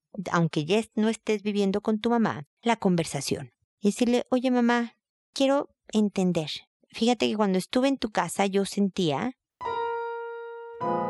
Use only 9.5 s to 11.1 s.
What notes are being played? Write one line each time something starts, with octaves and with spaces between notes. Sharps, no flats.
B5
A#4 A#5
A#2 F3 G#3 B4 B5